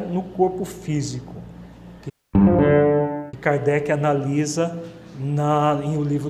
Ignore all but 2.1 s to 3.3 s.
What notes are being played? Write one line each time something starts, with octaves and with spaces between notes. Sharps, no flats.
G2
F3
D3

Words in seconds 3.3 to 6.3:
Kardec analisa na, em O Livro